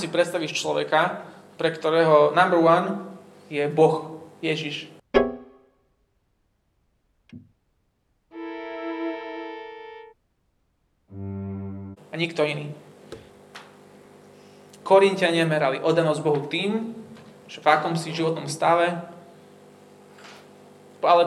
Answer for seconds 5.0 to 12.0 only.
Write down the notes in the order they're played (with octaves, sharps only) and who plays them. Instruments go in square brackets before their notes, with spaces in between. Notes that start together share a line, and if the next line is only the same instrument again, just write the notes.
[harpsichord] B3 C4 G4 G#4 C#5 E5
[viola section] E4 [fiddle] A4 A#4
[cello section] G2